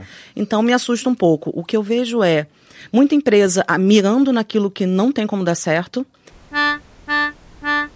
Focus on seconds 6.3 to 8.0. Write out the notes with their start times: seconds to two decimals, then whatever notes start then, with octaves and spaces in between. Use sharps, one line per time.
6.54 D4
7.09 D4
7.64 D4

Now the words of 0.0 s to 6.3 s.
É. Então me assusta um pouco. O que eu vejo é muita empresa ah, mirando naquilo que não tem como dar certo,